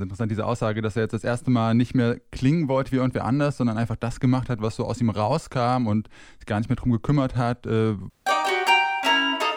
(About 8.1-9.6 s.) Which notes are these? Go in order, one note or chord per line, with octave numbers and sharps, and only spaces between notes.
D#4 D5 G5
F#4 G4 G5
G5 A#5 G6
C#4 E4 A#4
D#4 A4 F5 D#6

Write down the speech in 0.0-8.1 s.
interessant, diese Aussage, dass er jetzt das erste Mal nicht mehr klingen wollte wie irgendwer anders, sondern einfach das gemacht hat, was so aus ihm rauskam und sich gar nicht mehr drum gekümmert hat, äh,